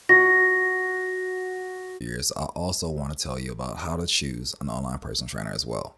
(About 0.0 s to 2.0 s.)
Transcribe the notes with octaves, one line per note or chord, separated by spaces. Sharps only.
F#4 A#6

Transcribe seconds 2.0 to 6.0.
years, I also want to tell you about how to choose an online online personal trainer as well.